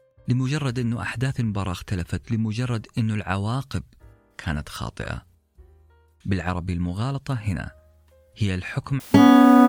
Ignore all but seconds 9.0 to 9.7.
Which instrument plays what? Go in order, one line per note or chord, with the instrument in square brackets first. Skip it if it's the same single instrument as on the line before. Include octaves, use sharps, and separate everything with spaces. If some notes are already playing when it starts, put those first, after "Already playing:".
[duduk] B3 [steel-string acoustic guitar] C#4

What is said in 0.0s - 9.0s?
لمجرد أنه أحداث المباراة اختلفت لمجرد أنه العواقب كانت خاطئة. بالعربي المغالطة هنا. هي الحكم